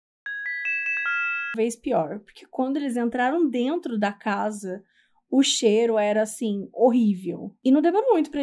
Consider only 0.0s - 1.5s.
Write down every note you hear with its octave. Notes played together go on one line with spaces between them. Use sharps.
G#6
B6
E7
E7
G#6
F6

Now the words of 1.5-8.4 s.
vez pior, porque quando eles entraram dentro da casa, o cheiro era assim horrível. E não demorou muito para